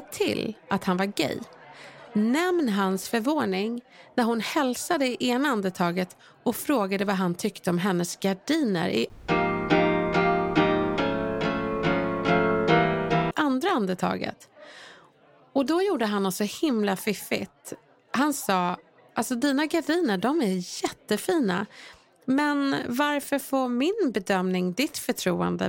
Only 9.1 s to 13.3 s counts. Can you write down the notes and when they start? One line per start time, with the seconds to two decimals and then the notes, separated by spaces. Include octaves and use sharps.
9.28 G#2 F3 A#3 D#4 G4
9.70 G#2 F3 A#3 D#4 G4
10.13 G#2 F3 A#3 D#4 G4
10.55 G#2 F3 A#3 D#4 G4
10.98 G#2 F3 A3 C#4
11.41 G#2 F3 A3 C#4
11.83 G#2 F3 A3 C#4
12.25 G#2 F3 A3 C#4
12.68 G#2 E3 G3 A#3
13.10 E3 G3 A#3